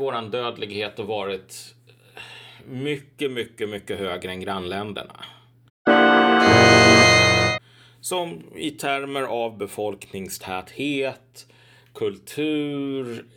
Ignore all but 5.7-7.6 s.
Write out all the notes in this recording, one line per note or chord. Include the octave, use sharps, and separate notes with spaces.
D3 F3 A#3 D4 E4 G4 F#5
F#1 A#2 D#5 C7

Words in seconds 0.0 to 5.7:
våran dödlighet har varit mycket, mycket, mycket högre än grannländerna